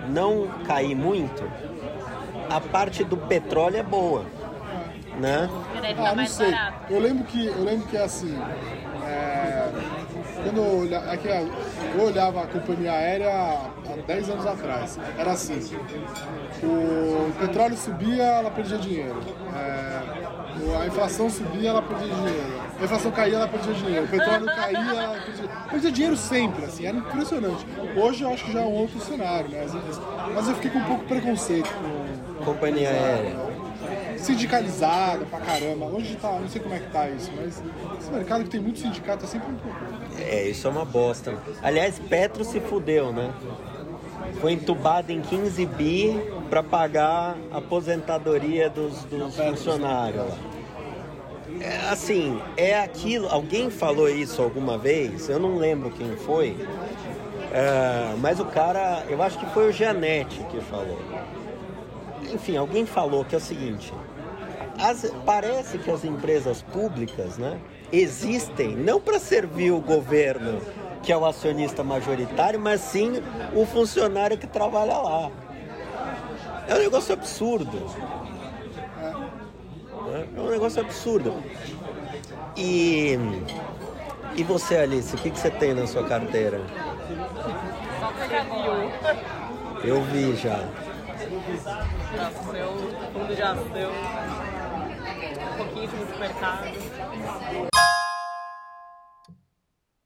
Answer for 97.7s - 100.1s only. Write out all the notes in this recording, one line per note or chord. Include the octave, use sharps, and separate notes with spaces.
F5 G#5 C6 D#6